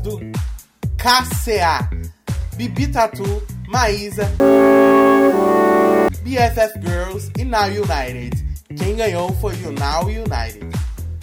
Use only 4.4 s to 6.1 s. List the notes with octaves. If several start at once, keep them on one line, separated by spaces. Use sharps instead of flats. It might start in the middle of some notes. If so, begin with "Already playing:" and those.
Already playing: A3 C#4 G4 C#5
A2 G3 D4 F#4